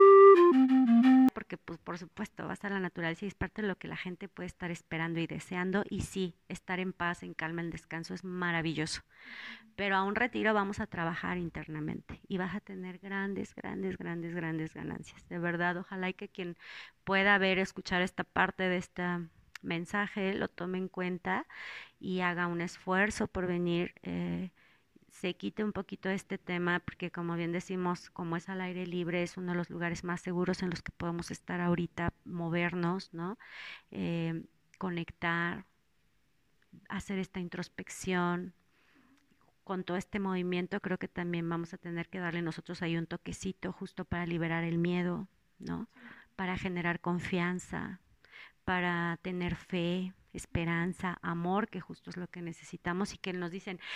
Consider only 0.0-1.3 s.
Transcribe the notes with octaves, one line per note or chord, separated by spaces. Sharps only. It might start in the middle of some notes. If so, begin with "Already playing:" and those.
Already playing: G4
F4
C4
C4
A#3
C4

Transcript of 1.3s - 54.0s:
porque, pues, por supuesto, vas a la naturaleza y es parte de lo que la gente puede estar esperando y deseando. Y sí, estar en paz, en calma, en descanso es maravilloso. Pero a un retiro vamos a trabajar internamente y vas a tener grandes, grandes, grandes, grandes ganancias. De verdad, ojalá y que quien pueda ver, escuchar esta parte de este mensaje, lo tome en cuenta y haga un esfuerzo por venir. Eh, se quite un poquito este tema, porque como bien decimos, como es al aire libre, es uno de los lugares más seguros en los que podemos estar ahorita, movernos, ¿no? Eh, conectar, hacer esta introspección. Con todo este movimiento creo que también vamos a tener que darle nosotros ahí un toquecito justo para liberar el miedo, ¿no? Para generar confianza, para tener fe, esperanza, amor, que justo es lo que necesitamos y que nos dicen,